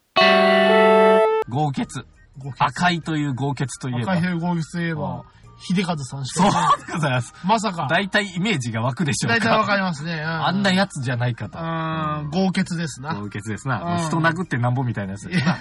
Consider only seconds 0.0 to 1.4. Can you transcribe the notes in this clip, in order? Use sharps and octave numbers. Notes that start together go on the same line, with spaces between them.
G3 F#4 E5
A4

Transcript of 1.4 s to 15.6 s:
豪傑。赤いという豪傑といえば。赤い兵豪傑といえば、秀和さんしそうか。でございます。まさか。大体イメージが湧くでしょうか。大体わかりますね。あんなやつじゃないかと。うん、豪傑ですな。豪傑ですうんな。人殴ってなんぼみたいなやついですな。